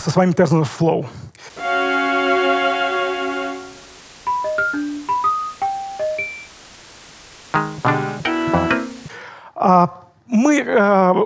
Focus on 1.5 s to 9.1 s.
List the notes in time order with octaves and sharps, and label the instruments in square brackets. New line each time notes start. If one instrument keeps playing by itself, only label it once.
[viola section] C#4 F#4 F5
[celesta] B5
D#5
F6
D4
B5
D#6
G5
D#5
D7
[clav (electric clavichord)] D#3 G#3
[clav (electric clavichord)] B2 D3 D4 [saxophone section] G3 G#3
[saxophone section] B2 D4 E4 [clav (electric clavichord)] A#4 F#5 G5
[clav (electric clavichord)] F2 E3
A#3 C4 B4